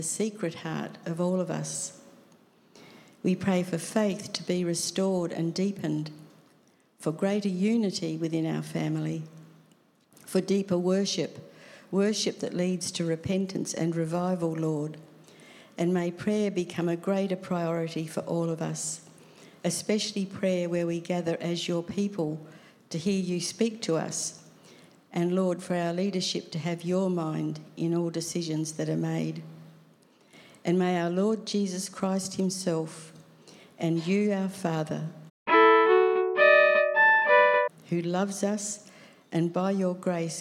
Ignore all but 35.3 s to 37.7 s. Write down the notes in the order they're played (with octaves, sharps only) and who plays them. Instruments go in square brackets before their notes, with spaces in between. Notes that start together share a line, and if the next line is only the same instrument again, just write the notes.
[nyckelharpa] E4 A4
F#4
D5 D#5
A5
B4 D5